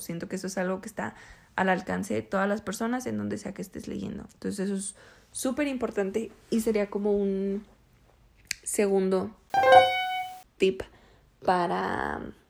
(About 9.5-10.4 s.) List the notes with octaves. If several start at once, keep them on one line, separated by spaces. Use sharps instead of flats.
G5
C5
F#5